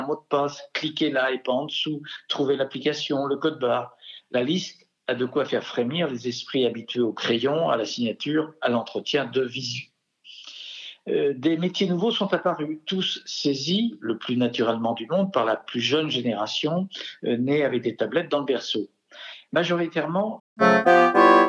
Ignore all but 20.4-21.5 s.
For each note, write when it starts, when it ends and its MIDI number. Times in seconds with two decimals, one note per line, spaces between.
20.60 20.76 49
20.60 20.76 53
20.60 20.76 54
20.60 20.76 57
20.85 21.07 53
20.85 21.07 59
20.85 21.07 67
21.14 21.44 55
21.14 21.44 59
21.14 21.44 64
21.14 21.44 65
21.14 21.44 67
21.14 21.44 73